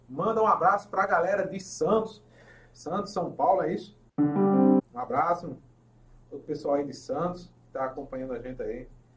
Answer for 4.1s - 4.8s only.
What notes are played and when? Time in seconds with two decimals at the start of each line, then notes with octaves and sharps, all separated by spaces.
4.18 D3
4.36 G3
4.53 C4